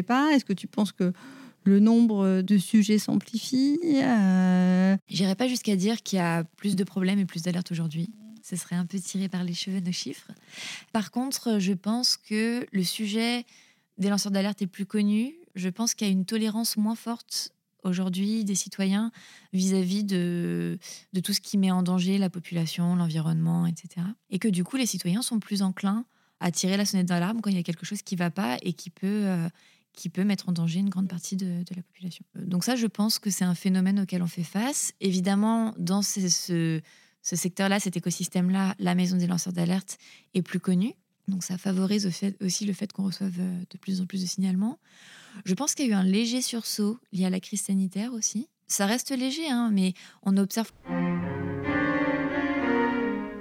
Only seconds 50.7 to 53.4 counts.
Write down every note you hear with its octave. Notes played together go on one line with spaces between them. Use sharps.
F3 C4
G2 C#3 F3
D#2 C#4 D4 G4 C5
C#4 D4 F4
B3 C#4 A#4
G#3